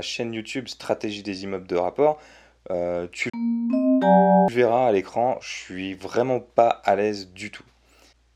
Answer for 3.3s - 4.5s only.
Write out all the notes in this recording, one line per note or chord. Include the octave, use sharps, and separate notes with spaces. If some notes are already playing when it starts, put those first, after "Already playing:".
A#3
C4 D#5
F#3 G4 D5 F#5 G#5 A#5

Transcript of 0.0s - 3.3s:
chaîne YouTube Stratégie des immeubles de rapport, tu